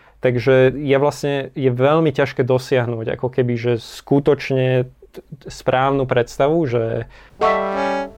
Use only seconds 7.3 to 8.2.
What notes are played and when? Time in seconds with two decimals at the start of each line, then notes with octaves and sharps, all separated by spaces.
7.41 G3 A4 D#5 E5 F#5 C#6
7.75 C#4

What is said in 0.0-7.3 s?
takže je vlastne je veľmi ťažké dosiahnuť ako keby, že skutočne správnu predstavu, že